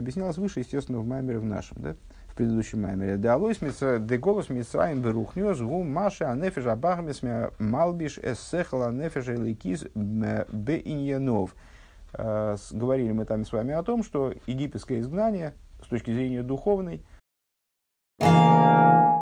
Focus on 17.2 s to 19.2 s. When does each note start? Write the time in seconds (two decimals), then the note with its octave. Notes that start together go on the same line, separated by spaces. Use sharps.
18.21 D2 C#3 E3 A#3 D#5 F5 G#5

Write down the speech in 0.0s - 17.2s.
Объяснялось выше, естественно, в маймере в нашем, да, в предыдущем маймере. Деалойс де голос митсраим берухнёс гу маши анефиш абахмес малбиш эссехала анефиш эликиз бе иньянов. Э, говорили мы там с вами о том, что египетское изгнание с точки зрения духовной–